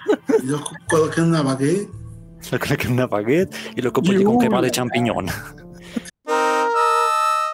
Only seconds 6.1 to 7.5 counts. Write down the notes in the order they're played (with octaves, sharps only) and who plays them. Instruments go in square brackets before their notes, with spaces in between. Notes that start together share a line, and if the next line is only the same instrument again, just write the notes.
[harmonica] C4 D#4 [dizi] A#4
[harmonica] D#5 A5 E6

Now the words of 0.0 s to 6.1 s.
Y lo coloqué en una baguette. Lo coloqué en una baguette y lo acompañé con crema de champiñón.